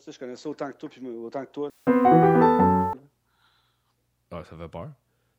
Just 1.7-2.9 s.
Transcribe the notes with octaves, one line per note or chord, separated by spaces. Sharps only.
B3 C4 C5
F#4 F#5
E3
G4 G5
B3
A4 A5
F#2 A4 A5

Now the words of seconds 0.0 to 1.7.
Tu sais, je connais ça autant que toi, puis autant que toi.